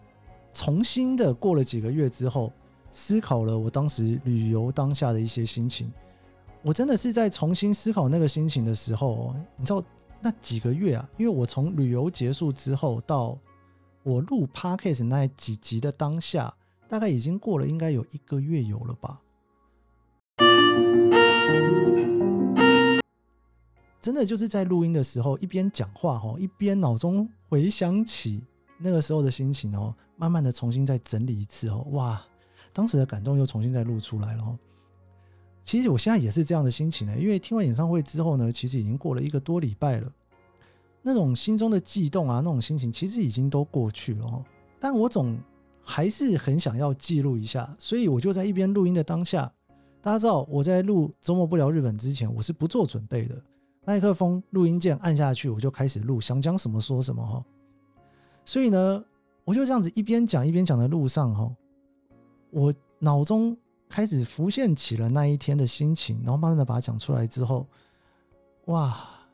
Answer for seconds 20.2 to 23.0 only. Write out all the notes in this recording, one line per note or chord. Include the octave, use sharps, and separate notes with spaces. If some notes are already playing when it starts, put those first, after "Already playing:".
A#2 D5
D4
A#2
A#2
A#3 A#4
A#3
D#3
F#3
A#2
A#2
G3
C4
C3 A#4
C3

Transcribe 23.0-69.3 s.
真的就是在录音的时候，一边讲话哦，一边脑中回想起那个时候的心情哦，慢慢的重新再整理一次哦，哇，当时的感动又重新再录出来了。其实我现在也是这样的心情呢，因为听完演唱会之后呢，其实已经过了一个多礼拜了，那种心中的悸动啊，那种心情其实已经都过去了。但我总还是很想要记录一下，所以我就在一边录音的当下，大家知道我在录周末不聊日本之前，我是不做准备的，麦克风录音键按下去，我就开始录，想讲什么说什么哈。所以呢，我就这样子一边讲一边讲的路上哈，我脑中。开始浮现起了那一天的心情，然后慢慢的把它讲出来之后，哇，